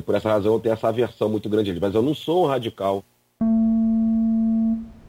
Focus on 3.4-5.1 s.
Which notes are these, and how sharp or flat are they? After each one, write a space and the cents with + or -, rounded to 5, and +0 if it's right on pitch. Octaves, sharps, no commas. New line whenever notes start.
A3 +35